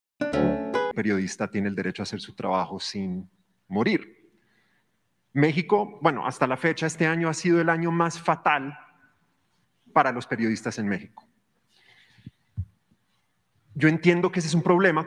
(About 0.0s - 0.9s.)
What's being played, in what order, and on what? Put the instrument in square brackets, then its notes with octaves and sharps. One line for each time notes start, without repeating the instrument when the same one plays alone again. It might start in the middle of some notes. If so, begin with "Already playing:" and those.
[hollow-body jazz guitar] D4
[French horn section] D2 C#3 F#3 [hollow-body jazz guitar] A3 C#4
[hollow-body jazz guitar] G#4 B4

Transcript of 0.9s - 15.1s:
periodista tiene el derecho a hacer su trabajo sin morir. México, bueno, hasta la fecha, este año ha sido el año más fatal para los periodistas en México. Yo entiendo que ese es un problema,